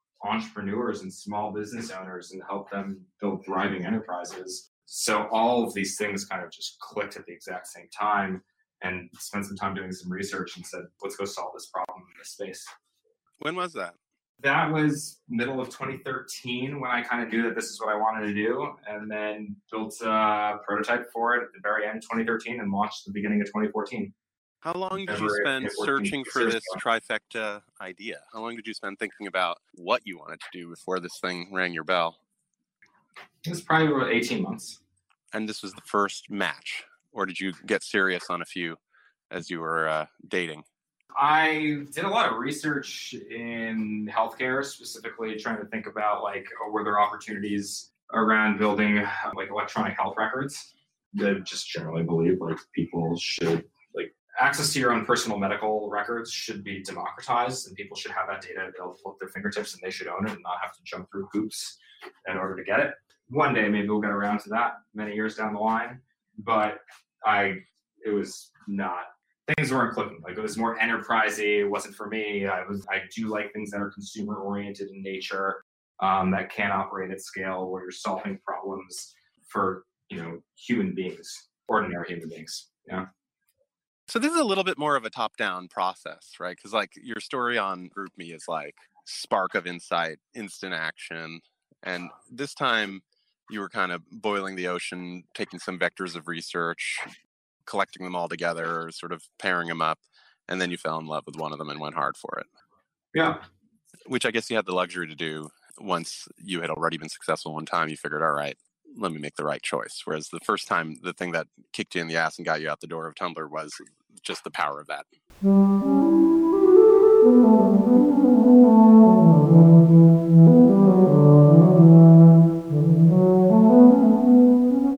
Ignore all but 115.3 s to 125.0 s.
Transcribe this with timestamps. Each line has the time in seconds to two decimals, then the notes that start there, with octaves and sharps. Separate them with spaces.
115.42 G3
115.82 C#4
116.02 E4
116.53 G4
116.63 F#4
116.76 A4
116.90 G4
117.03 A4
117.23 B3
117.34 B3
117.43 A3
117.57 G3
117.71 G3
117.83 B3
117.97 D4
118.11 C#4
118.24 B3
118.34 A3
118.43 B3
118.64 A3
119.05 F#3
119.19 E3
119.32 D3
119.46 E3
119.66 E3
119.86 E3
120.27 E3
120.47 B3
120.67 G3
120.87 F#3
121.07 D3
121.47 E3
121.61 F#3
121.74 E3
122.69 D3
122.81 E3
122.95 E3
123.09 F#3
123.50 A3
123.69 B3
123.90 C#4
124.03 A3
124.16 B3
124.70 C#4
124.82 C#4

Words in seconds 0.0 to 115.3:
entrepreneurs and small business owners and help them build thriving enterprises So all of these things kind of just clicked at the exact same time and spent some time doing some research and said, let's go solve this problem in this space. When was that? That was middle of 2013 when I kind of knew that this is what I wanted to do, and then built a prototype for it at the very end of 2013 and launched the beginning of 2014. How long did you spend searching for this trifecta idea? How long did you spend thinking about what you wanted to do before this thing rang your bell? It was probably about 18 months. And this was the first match, or did you get serious on a few as you were uh, dating? I did a lot of research in healthcare, specifically trying to think about like, oh, were there opportunities around building uh, like electronic health records? That just generally believe like people should like access to your own personal medical records should be democratized, and people should have that data available at their fingertips, and they should own it and not have to jump through hoops in order to get it. One day, maybe we'll get around to that many years down the line, but I it was not things weren't clicking. Like it was more enterprisey. It wasn't for me. I was I do like things that are consumer oriented in nature, um, that can operate at scale, where you're solving problems for you know human beings, ordinary human beings. Yeah. So this is a little bit more of a top down process, right? Because like your story on GroupMe is like spark of insight, instant action, and this time you were kind of boiling the ocean, taking some vectors of research, collecting them all together, or sort of pairing them up, and then you fell in love with one of them and went hard for it. Yeah. Which I guess you had the luxury to do once you had already been successful one time. You figured, all right, let me make the right choice. Whereas the first time, the thing that kicked you in the ass and got you out the door of Tumblr was just the power of that